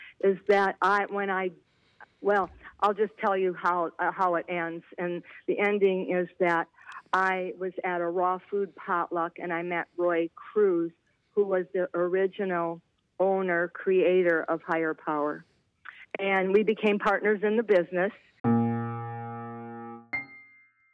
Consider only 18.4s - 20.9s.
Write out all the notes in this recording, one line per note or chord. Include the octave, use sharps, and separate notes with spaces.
A#2
C7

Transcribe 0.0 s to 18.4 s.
is that I when I well I'll just tell you how uh, how it ends. And the ending is that I was at a raw food potluck and I met Roy Cruz who was the original owner creator of Higher Power. And we became partners in the business.